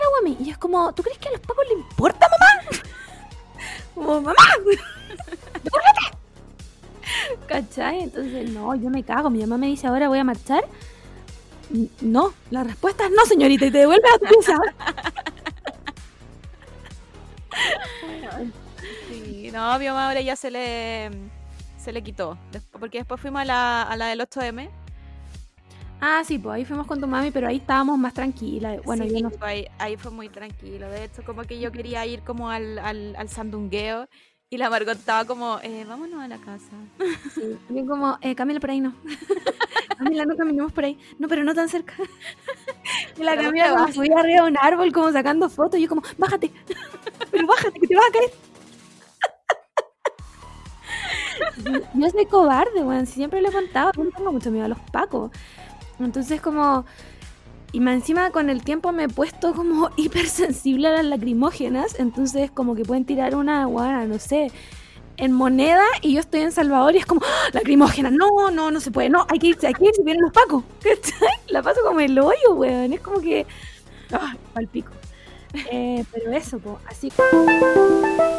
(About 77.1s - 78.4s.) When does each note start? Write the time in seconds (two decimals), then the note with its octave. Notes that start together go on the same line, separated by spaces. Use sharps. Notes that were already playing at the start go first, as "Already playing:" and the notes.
77.19 C5
77.33 E4
77.48 A5
77.62 C5
77.76 G4
77.90 E4
78.03 A5
78.19 E5